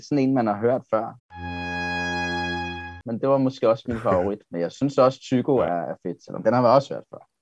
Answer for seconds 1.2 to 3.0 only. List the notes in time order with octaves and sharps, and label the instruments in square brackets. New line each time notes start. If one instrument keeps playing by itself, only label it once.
[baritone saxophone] F2 [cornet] G#5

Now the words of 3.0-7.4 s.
Men det var måske også min favorit. Men jeg synes også, Tycho er, er fedt, selvom den har vi også hørt før.